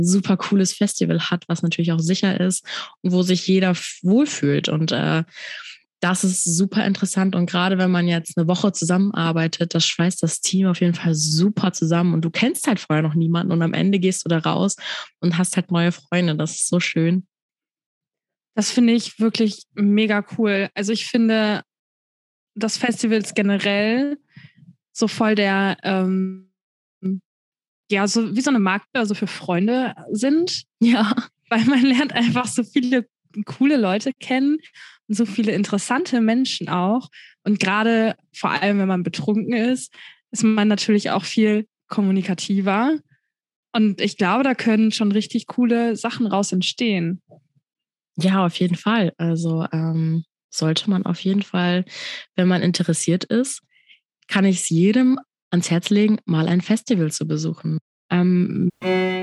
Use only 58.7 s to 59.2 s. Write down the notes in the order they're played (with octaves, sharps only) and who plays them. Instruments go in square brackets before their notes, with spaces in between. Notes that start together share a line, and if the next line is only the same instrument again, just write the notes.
[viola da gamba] F#3